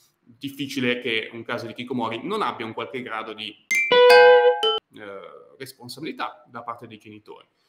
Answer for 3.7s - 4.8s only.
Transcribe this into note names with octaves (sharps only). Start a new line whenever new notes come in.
C7 D7
B4
F5 G#5 G6
A4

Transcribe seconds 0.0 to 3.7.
difficile che un caso di Kikomori non abbia un qualche grado di